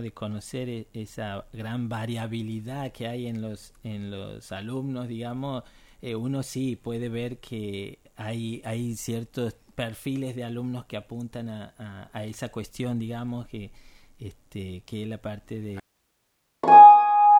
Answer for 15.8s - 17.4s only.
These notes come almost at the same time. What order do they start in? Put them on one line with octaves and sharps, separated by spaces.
C#6 G#5 D#6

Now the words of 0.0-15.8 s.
de conocer e, esa gran variabilidad que hay en los, en los alumnos, digamos, eh, uno sí puede ver que hay, hay ciertos perfiles de alumnos que apuntan a, a, esa cuestión, digamos, que, este, que es la parte de...